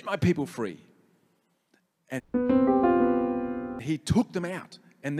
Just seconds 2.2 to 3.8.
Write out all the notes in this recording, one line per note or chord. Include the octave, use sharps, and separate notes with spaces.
B3
C4
G4
F4
B3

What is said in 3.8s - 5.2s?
he took them out. And